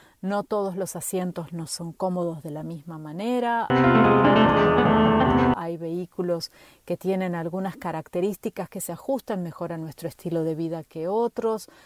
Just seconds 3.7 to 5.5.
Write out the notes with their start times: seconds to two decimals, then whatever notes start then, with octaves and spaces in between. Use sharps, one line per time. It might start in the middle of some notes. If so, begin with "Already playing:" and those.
Already playing: C3 B3
3.84 F4
3.95 A3
4.04 G#3 F4
4.24 G#3 D4
4.36 A3
4.45 E2 G#3
4.65 E2
4.78 B3
4.85 E2 A3
5.06 E2
5.20 C4
5.26 C3 B3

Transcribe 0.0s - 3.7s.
No todos los asientos no son cómodos de la misma manera.